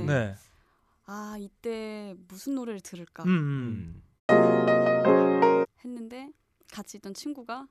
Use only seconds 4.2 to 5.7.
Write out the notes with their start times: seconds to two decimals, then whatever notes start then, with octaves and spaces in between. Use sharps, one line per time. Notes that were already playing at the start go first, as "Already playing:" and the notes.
4.29 C3 F#3 A#3 F4 G#4 D#5
4.68 D#5
4.86 D#5
5.05 F#3 C#4 G#4 C5
5.42 A#4